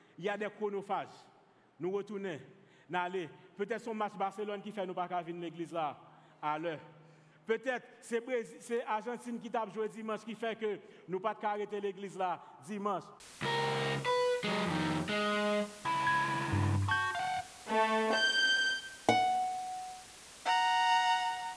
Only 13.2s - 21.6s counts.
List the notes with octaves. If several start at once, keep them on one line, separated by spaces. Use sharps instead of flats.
C#2 A#4
B4
F#3 G#3
F2 D#3
G#3
C#2 E4
G#6
G2
F#4 A5 G6
F5 F#5
A3
G6
F#5
F#5 A#5